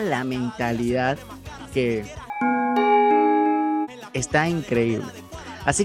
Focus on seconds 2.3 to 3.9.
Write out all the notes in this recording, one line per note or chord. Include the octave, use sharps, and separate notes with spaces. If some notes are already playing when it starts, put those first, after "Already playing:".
Already playing: G#5
B3
G#4 G#5
D#4
D#4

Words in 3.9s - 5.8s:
está increíble. Así